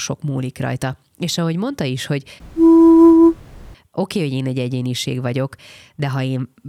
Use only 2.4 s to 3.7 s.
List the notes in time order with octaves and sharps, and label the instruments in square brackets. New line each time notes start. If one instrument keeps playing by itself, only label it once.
[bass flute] E4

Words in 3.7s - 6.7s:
oké, okay, hogy én egy egyéniség vagyok, de ha én,